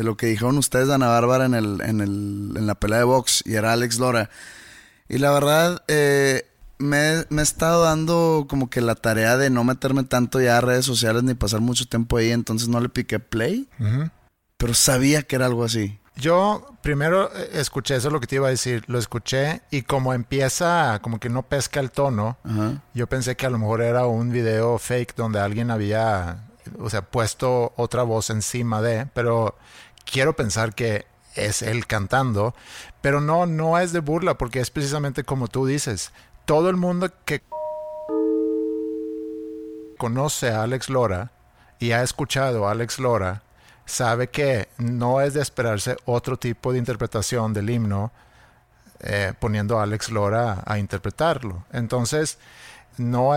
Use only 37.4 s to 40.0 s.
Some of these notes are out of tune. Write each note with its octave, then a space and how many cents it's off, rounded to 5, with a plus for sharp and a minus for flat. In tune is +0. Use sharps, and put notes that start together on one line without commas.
D#5 -20 A#5 +30
D#4 +30 A4 +0